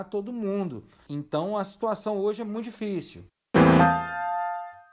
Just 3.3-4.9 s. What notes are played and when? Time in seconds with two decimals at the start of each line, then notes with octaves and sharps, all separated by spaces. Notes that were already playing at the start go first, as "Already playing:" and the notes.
3.54 E2 A2 E3 G3 A#3 C4
3.79 F5 A5 D#6 G6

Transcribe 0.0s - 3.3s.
todo mundo. Então a situação hoje é muito difícil.